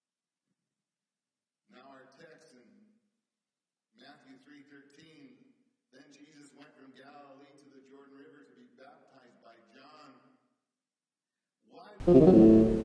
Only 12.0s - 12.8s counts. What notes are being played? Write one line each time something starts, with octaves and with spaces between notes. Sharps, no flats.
F3
C3
D#3
F#3
A2